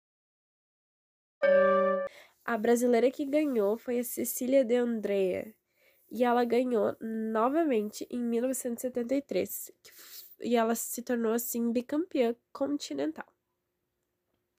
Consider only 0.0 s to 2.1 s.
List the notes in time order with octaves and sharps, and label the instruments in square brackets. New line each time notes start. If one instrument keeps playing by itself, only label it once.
[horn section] G3 D5 [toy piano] C#5